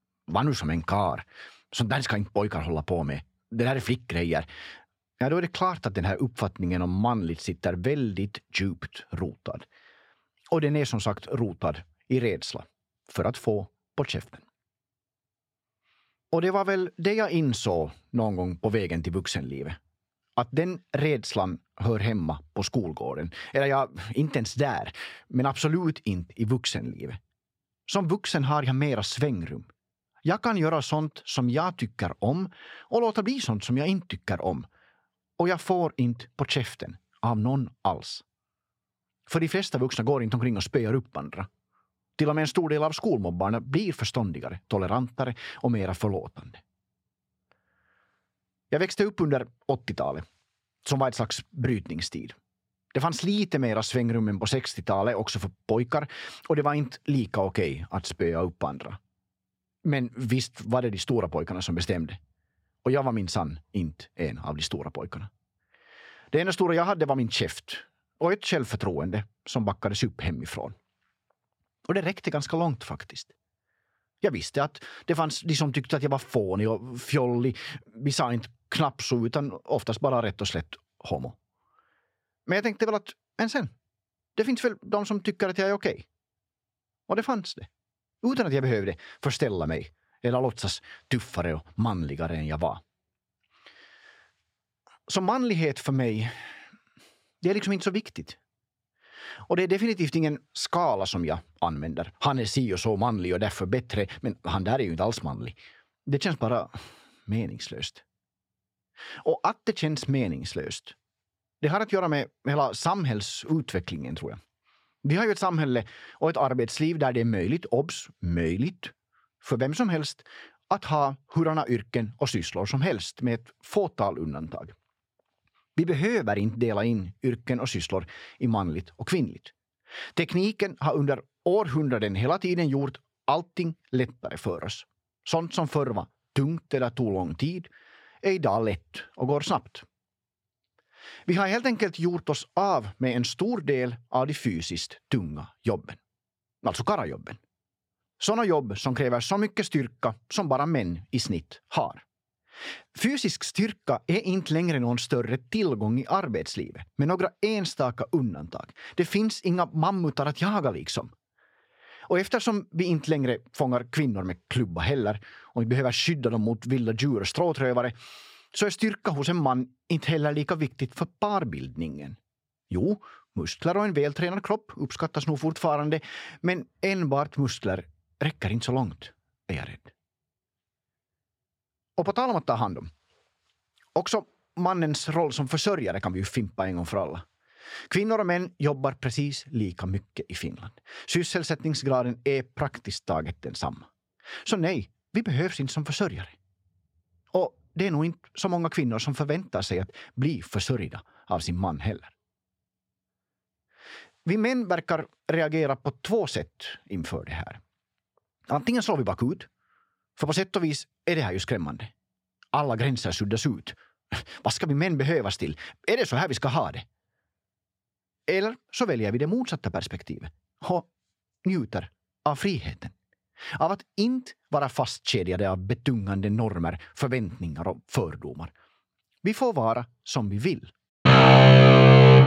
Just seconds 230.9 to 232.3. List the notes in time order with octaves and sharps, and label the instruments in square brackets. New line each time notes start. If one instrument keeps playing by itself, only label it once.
[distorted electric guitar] C2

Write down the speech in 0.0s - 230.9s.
var nu som en kar, sånt där ska inte pojkar hålla på med. Det där är flickgrejer. Ja, då är det klart att den här uppfattningen om manligt sitter väldigt djupt rotad. Och den är som sagt rotad i rädsla för att få på käften. Och det var väl det jag insåg någon gång på vägen till vuxenlivet. Att den rädslan hör hemma på skolgården. Eller ja, inte ens där, men absolut inte i vuxenlivet. Som vuxen har jag mera svängrum. Jag kan göra sånt som jag tycker om och låta bli sånt som jag inte tycker om. Och jag får inte på käften av någon alls. För de flesta vuxna går inte omkring och spöar upp andra. Till och med en stor del av skolmobbarna blir förståndigare, tolerantare och mera förlåtande. Jag växte upp under 80-talet, som var ett slags brytningstid. Det fanns lite mera svängrum än på 60-talet också för pojkar och det var inte lika okej okay att spöa upp andra. Men visst var det de stora pojkarna som bestämde. Och jag var minsann inte en av de stora pojkarna. Det enda stora jag hade var min käft och ett självförtroende som backades upp hemifrån. Och det räckte ganska långt faktiskt. Jag visste att det fanns de som tyckte att jag var fånig och fjollig. Vi sa inte knappt så, utan oftast bara rätt och slätt homo. Men jag tänkte väl att, men sen, det finns väl de som tycker att jag är okej. Okay. Och det fanns det. Utan att jag behövde förställa mig eller låtsas tuffare och manligare än jag var. Så manlighet för mig, det är liksom inte så viktigt. Och det är definitivt ingen skala som jag använder. Han är si och så manlig och därför bättre, men han där är ju inte alls manlig. Det känns bara meningslöst. Och att det känns meningslöst, det har att göra med hela samhällsutvecklingen, tror jag. Vi har ju ett samhälle och ett arbetsliv där det är möjligt, obs, möjligt, för vem som helst att ha hurdana yrken och sysslor som helst med ett fåtal undantag. Vi behöver inte dela in yrken och sysslor i manligt och kvinnligt. Tekniken har under århundraden hela tiden gjort allting lättare för oss. Sånt som förr var tungt eller tog lång tid är idag lätt och går snabbt. Vi har helt enkelt gjort oss av med en stor del av de fysiskt tunga jobben. Alltså karajobben. Sådana jobb som kräver så mycket styrka som bara män i snitt har. Fysisk styrka är inte längre någon större tillgång i arbetslivet, med några enstaka undantag. Det finns inga mammutar att jaga liksom. Och eftersom vi inte längre fångar kvinnor med klubba heller, och vi behöver skydda dem mot vilda djur och stråtrövare, så är styrka hos en man inte heller lika viktigt för parbildningen. Jo, muskler och en vältränad kropp uppskattas nog fortfarande, men enbart muskler räcker inte så långt, är jag rädd. Och på tal om att ta hand om. Också mannens roll som försörjare kan vi ju fimpa en gång för alla. Kvinnor och män jobbar precis lika mycket i Finland. Sysselsättningsgraden är praktiskt taget densamma. Så nej, vi behövs inte som försörjare. Och det är nog inte så många kvinnor som förväntar sig att bli försörjda av sin man heller. Vi män verkar reagera på två sätt inför det här. Antingen slår vi bakut, för på sätt och vis är det här ju skrämmande. Alla gränser suddas ut. Vad ska vi män behövas till? Är det så här vi ska ha det? Eller så väljer vi det motsatta perspektivet och njuter av friheten. Av att inte vara fastkedjade av betungande normer, förväntningar och fördomar. Vi får vara som vi vill.